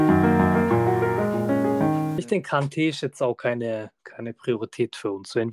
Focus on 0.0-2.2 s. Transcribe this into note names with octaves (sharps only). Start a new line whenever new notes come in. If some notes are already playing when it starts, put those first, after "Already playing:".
Already playing: D#3 F#4
F#2
A#3
F#2
A#3
A#2
F#4
A#4
G#3
A#2
C#4
G#4
D#3